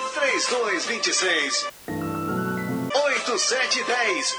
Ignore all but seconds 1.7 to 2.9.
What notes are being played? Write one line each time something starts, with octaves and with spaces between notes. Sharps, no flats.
G2 E3 A3 A#6
E6
E6
B2 F#3 A3 F6
F#6
F#6
B6
C3 F3 A3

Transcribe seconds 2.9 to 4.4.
8710